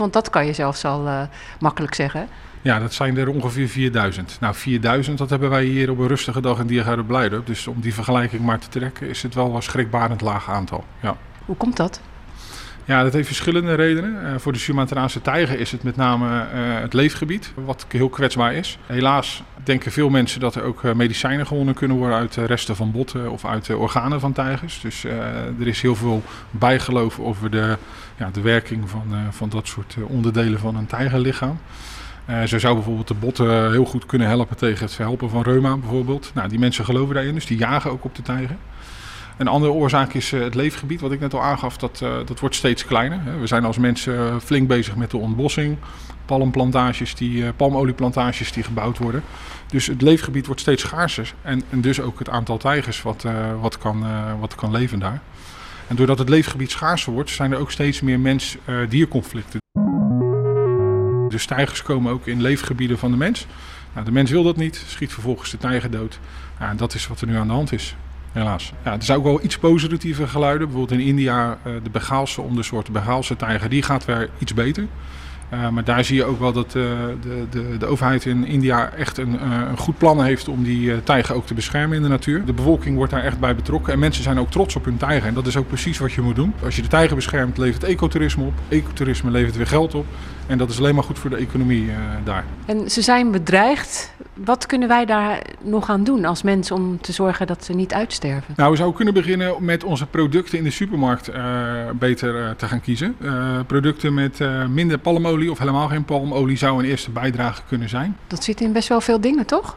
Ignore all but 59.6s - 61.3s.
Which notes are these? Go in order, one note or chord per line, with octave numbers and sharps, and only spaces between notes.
E3 G#3
F#3 C#4
E3
C#3 G#3
B2 B3
F#4
G#4
G#4
G#4
F#4
G#2
B2